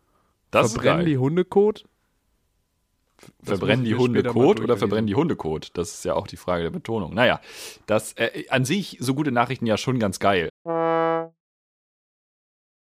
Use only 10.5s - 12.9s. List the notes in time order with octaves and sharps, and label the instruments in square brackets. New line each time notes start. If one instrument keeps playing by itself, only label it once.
[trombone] E3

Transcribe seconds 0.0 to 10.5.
Das Verbrennen die. Hundekot? Das Verbrennen die Hunde Kot oder verbrennen die Hunde Kot? Das ist ja auch die Frage der Betonung. Naja, das äh, an sich so gute Nachrichten ja schon ganz geil.